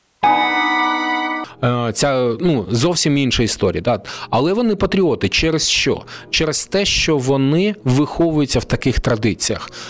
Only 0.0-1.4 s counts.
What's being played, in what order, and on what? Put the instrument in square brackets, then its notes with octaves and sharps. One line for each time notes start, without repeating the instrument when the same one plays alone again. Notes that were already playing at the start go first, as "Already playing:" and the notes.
[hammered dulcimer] B3 D4 D#4 [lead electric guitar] F#5 [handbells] G#5 [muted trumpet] B5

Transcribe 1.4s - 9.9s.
Е, Ця ну, зовсім інша історія. Да. Але вони патріоти. Через що? Через те, що вони виховуються в таких традиціях.